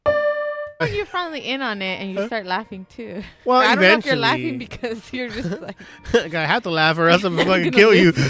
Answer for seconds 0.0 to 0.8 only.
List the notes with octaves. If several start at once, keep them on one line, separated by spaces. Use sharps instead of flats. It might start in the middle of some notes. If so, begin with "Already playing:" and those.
D5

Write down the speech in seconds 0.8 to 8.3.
when you're finally in on it and you Huh? start laughing too. Well, I don't know if you're laughing because you're just like I have to laugh or else I'm gonna I'm fucking gonna kill you.